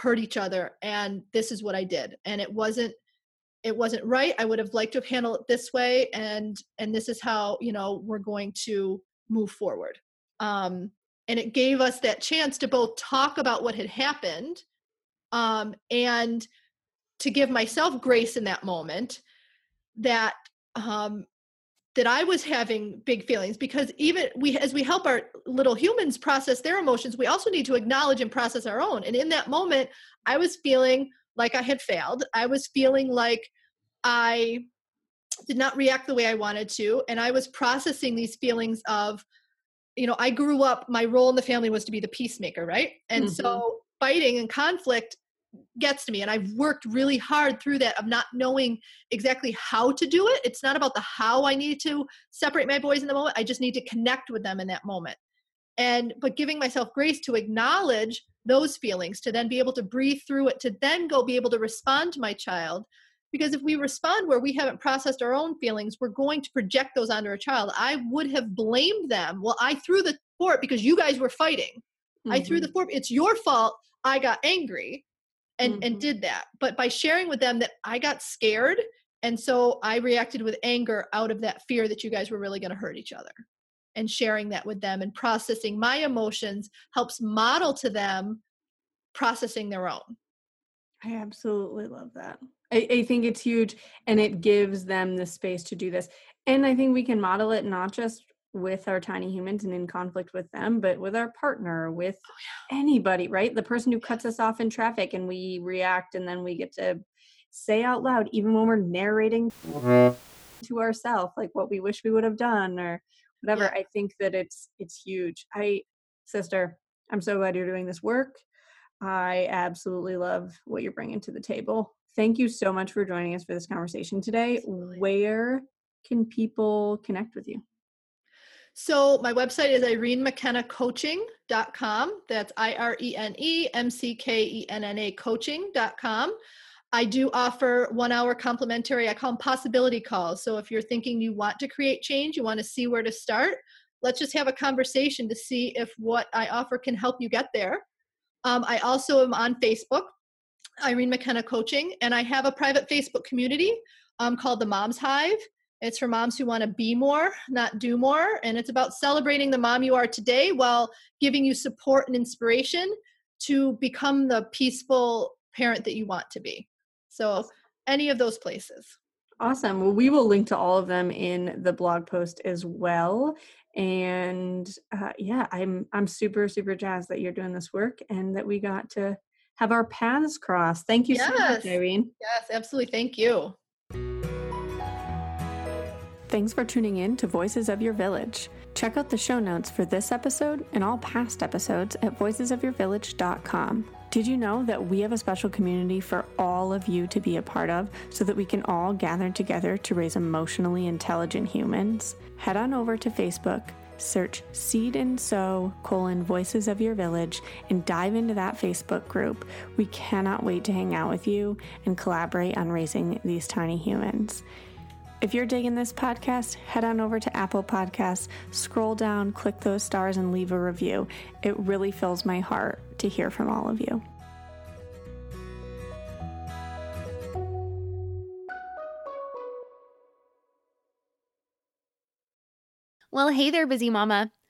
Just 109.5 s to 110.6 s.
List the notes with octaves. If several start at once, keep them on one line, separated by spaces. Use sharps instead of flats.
E2
D3
B2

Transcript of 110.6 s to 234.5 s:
to ourselves, like what we wish we would have done or whatever. Yeah. I think that it's it's huge. I sister, I'm so glad you're doing this work. I absolutely love what you're bringing to the table. Thank you so much for joining us for this conversation today. Absolutely. Where can people connect with you? So my website is irenemckennacoaching.com. That's I-R-E-N-E-M-C-K-E-N-N-A coaching.com. I do offer one hour complimentary, I call them possibility calls. So if you're thinking you want to create change, you want to see where to start, let's just have a conversation to see if what I offer can help you get there. Um, I also am on Facebook, Irene McKenna Coaching, and I have a private Facebook community um, called the Moms Hive. It's for moms who want to be more, not do more. And it's about celebrating the mom you are today while giving you support and inspiration to become the peaceful parent that you want to be. So, any of those places. Awesome. Well, we will link to all of them in the blog post as well. And uh, yeah, I'm I'm super super jazzed that you're doing this work and that we got to have our paths cross. Thank you yes. so much, Irene. Yes, absolutely. Thank you. Thanks for tuning in to Voices of Your Village. Check out the show notes for this episode and all past episodes at voicesofyourvillage.com. Did you know that we have a special community for all of you to be a part of so that we can all gather together to raise emotionally intelligent humans? Head on over to Facebook, search Seed and Sew colon Voices of Your Village and dive into that Facebook group. We cannot wait to hang out with you and collaborate on raising these tiny humans. If you're digging this podcast, head on over to Apple Podcasts, scroll down, click those stars, and leave a review. It really fills my heart to hear from all of you. Well, hey there, busy mama.